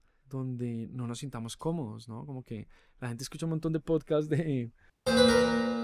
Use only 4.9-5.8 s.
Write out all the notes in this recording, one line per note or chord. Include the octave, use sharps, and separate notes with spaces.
A#2 C5
B4
A#4